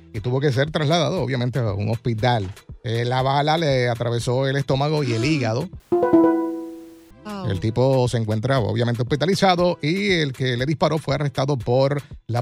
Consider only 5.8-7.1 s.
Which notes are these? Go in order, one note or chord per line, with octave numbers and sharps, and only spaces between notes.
F4
B4
E4
B4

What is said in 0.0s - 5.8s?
y tuvo que ser trasladado, obviamente, a un hospital. Eh, la bala le atravesó el estómago y el hígado.